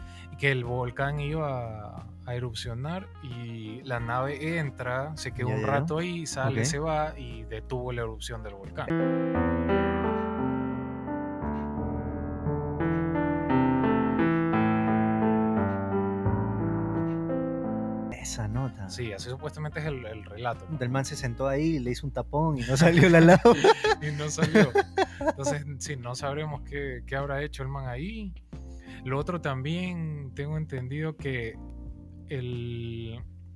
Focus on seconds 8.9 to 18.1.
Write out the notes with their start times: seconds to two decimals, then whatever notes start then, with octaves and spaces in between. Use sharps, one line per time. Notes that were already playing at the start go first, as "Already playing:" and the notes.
Already playing: E3
9.00 C4
9.35 E2
9.69 G3
10.04 A3
10.38 C3
10.73 C3
11.07 D4
11.42 D2
11.77 E1
12.11 E1
12.46 D3
12.80 E3
13.15 D4
13.49 C3
13.84 A3
14.19 E3
14.53 A2
14.87 A2
15.22 A3
15.57 G2
15.92 G3
16.25 A1
16.60 E3
16.95 E3
17.29 C4
17.64 A2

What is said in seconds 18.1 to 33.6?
Esa nota. Sí, así supuestamente es el, relato. Del man se sentó ahí, le hizo un tapón y no salió la lava. y no salió. Entonces, sí, no sabremos qué, qué habrá hecho el man ahí. Lo otro también tengo entendido que el